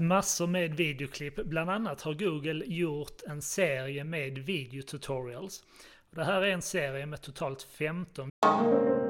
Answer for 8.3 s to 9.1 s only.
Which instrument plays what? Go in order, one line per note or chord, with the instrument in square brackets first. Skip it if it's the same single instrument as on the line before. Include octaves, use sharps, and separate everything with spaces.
[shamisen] D#3 [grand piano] G#3
[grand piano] A#3
C4
C4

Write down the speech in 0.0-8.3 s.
massor med videoklipp. Bland annat har Google gjort en serie med videotutorials. Det här är en serie med totalt 15